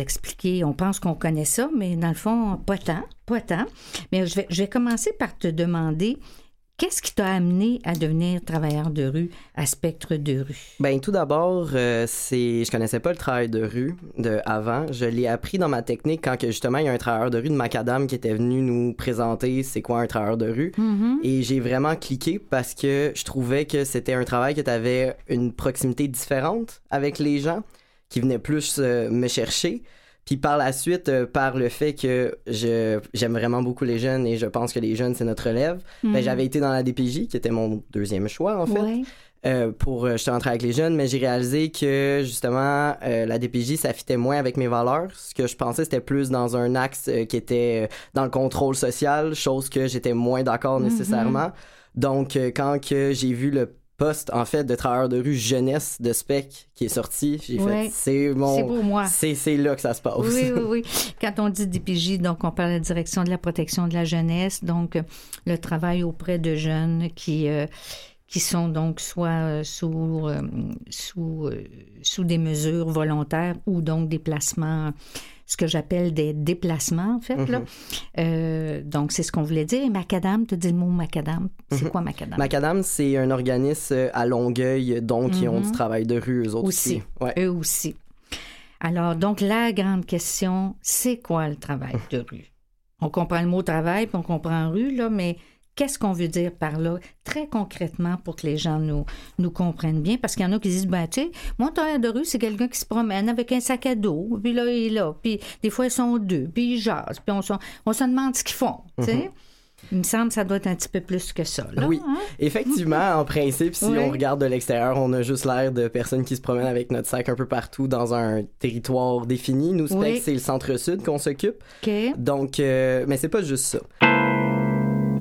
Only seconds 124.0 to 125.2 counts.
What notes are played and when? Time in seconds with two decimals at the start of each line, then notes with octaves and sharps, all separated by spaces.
124.02 C#2 A#3 E4 B4 C5 A5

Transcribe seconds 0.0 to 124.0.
expliquer. On pense qu'on connaît ça, mais dans le fond, pas tant, pas tant. Mais je vais, je vais commencer par te demander, Qu'est-ce qui t'a amené à devenir travailleur de rue à Spectre de rue? Ben tout d'abord, euh, c'est je connaissais pas le travail de rue de avant. Je l'ai appris dans ma technique quand que justement il y a un travailleur de rue de Macadam qui était venu nous présenter c'est quoi un travailleur de rue. Mm-hmm. Et j'ai vraiment cliqué parce que je trouvais que c'était un travail que tu avais une proximité différente avec les gens qui venaient plus euh, me chercher. Puis par la suite, euh, par le fait que je, j'aime vraiment beaucoup les jeunes et je pense que les jeunes, c'est notre relève, ben, mhm. j'avais été dans la DPJ, qui était mon deuxième choix, en fait. Euh, pour euh, je avec les jeunes, mais j'ai réalisé que justement la DPJ ça fitait moins avec mes valeurs. Ce que je pensais c'était plus dans un axe qui était dans le contrôle social, chose que j'étais moins d'accord mhm. nécessairement. Donc quand que j'ai vu le en fait de travailleur de rue jeunesse de spec qui est sorti. J'ai fait c'est mon c'est pour moi. C'est là que ça se passe. Oui oui oui. Quand on dit DPJ donc on parle de la direction de la protection de la jeunesse donc euh, le travail auprès de jeunes qui euh, qui sont donc soit euh, sous, sous, sous des mesures volontaires ou donc des placements ce que j'appelle des déplacements, en fait. Là. Mhm. Euh, donc, c'est ce qu'on voulait dire. Et Macadam, tu dis le mot Macadam. C'est mhm. quoi Macadam? Macadam, c'est un organisme à Longueuil, donc, qui ont du mhm. travail de rue, eux autres aussi. Eux aussi. Alors, donc, la grande question, c'est quoi le travail de rue? On comprend le mot travail, puis on comprend rue, là, mais Qu'est-ce qu'on veut dire par là, très concrètement, pour que les gens nous, nous comprennent bien? Parce qu'il y en a qui disent, ben, tu sais, mon travailleur de rue, c'est quelqu'un qui se promène avec un sac à dos, puis là, il est là, puis des fois, ils sont deux, puis ils jasent, puis on, on se demande ce qu'ils font, tu sais? Mm-hmm. Il me semble que ça doit être un petit peu plus que ça. Là, oui, hein? effectivement, en principe, si on regarde de l'extérieur, on a juste l'air de personnes qui se promènent avec notre sac un peu partout dans un territoire défini. Nous, c'est le centre-sud qu'on s'occupe. Donc, euh, mais c'est pas juste ça.